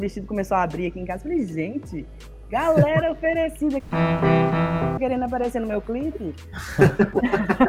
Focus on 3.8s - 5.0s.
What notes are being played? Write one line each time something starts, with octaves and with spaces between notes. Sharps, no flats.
F2 E3
C3 E3 G3
F2 E3
C3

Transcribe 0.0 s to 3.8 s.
vestido, começou a abrir aqui em casa. Falei, gente, galera oferecida